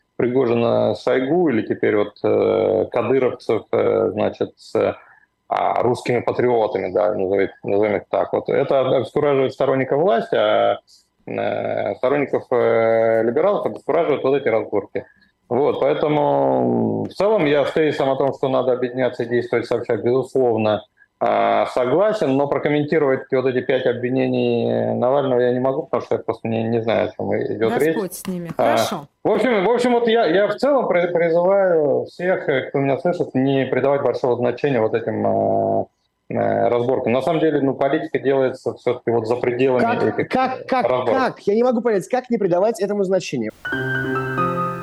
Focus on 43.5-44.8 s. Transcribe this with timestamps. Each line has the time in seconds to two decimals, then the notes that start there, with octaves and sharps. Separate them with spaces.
43.65 F#6
43.72 C3 G6
43.95 F#6
44.04 C3
44.15 E6
44.37 F3 D#6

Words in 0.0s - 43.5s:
Пригожина с Айгу или теперь вот кадыровцев, значит, с а, русскими патриотами, да, назовем их так. Вот это обескураживает сторонников власти, а сторонников либералов обескураживают вот эти разборки. Вот, поэтому в целом я с тезисом о том, что надо объединяться и действовать сообща, безусловно, а, согласен, но прокомментировать вот эти пять обвинений Навального я не могу, потому что я просто не, не знаю, о чем идет Господь речь. Господь с ними, а, хорошо. В общем, в общем вот я, я в целом призываю всех, кто меня слышит, не придавать большого значения вот этим Э, разборка. На самом деле, ну, политика делается все-таки вот за пределами как, этих как, как, разборок. как? Я не могу понять, как не придавать этому значения?